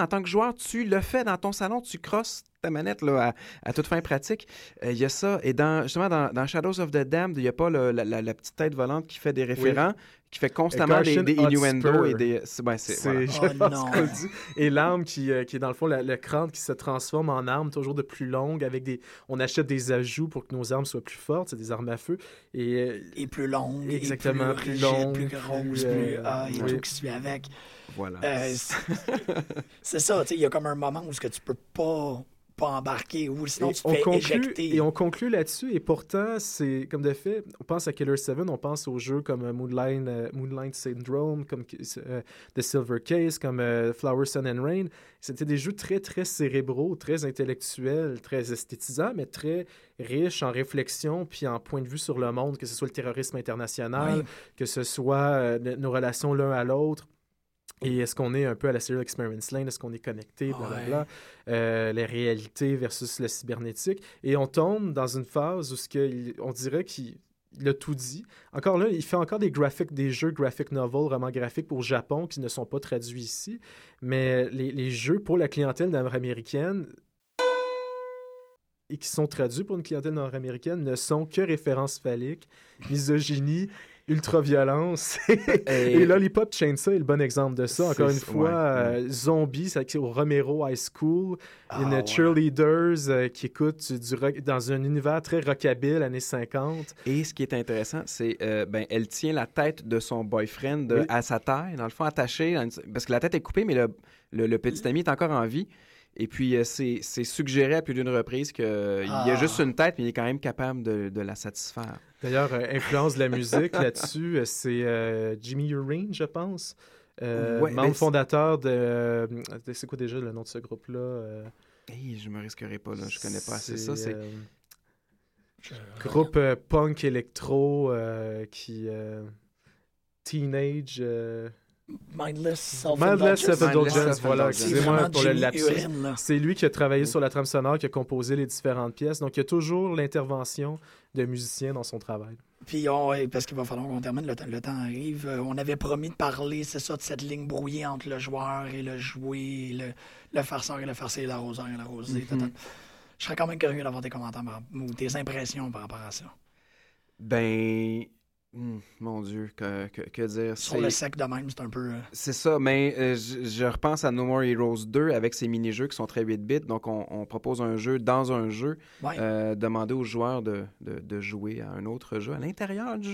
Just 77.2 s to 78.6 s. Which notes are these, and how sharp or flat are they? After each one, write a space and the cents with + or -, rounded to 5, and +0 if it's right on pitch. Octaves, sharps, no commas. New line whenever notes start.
B4 +30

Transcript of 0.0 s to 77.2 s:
En tant que joueur, tu le fais dans ton salon, tu crosses ta manette là, à, à toute fin pratique. Euh, Il y a ça. Et dans, justement, dans, dans Shadows of the Damned, il n'y a pas le- la, la- la petite tête volante qui fait des référents, qui fait constamment des, des innuendos et des. c'est- Ben, voilà. Oh. Et l'arme qui, euh, qui est dans le fond la- le crâne qui se transforme en arme toujours de plus longue avec des. On achète des ajouts pour que nos armes soient plus fortes, c'est des armes à feu. Et euh, Et plus longue, et Exactement, plus, plus rigide, longue, plus plus, grosse, euh, plus ah, et oui. tout qui suit avec. Voilà. Euh, c'est- c'est ça, tu sais, il y a comme un moment où ce que tu peux pas pas embarquer ou sinon Et tu te fais conclut, éjecter. et on conclut là-dessus, et pourtant, c'est comme de fait, on pense à Killer 7, on pense aux jeux comme euh, Moonlight, euh, Moonlight Syndrome, comme euh, The Silver Case, comme euh, Flower, Sun and Rain. C'était des jeux très, très cérébraux, très intellectuels, très esthétisants, mais très riches en réflexion puis en point de vue sur le monde, que ce soit le terrorisme international, Oui. que ce soit euh, nos relations l'un à l'autre. Et est-ce qu'on est un peu à la Serial Experiments Lane? Est-ce qu'on est connecté? Blablabla. Euh, les réalités versus le cybernétique. Et on tombe dans une phase où ce que on dirait qu'il il a tout dit. Encore là, il fait encore des graphiques, des jeux graphic novels, romans graphiques pour Japon qui ne sont pas traduits ici. Mais les, les jeux pour la clientèle nord-américaine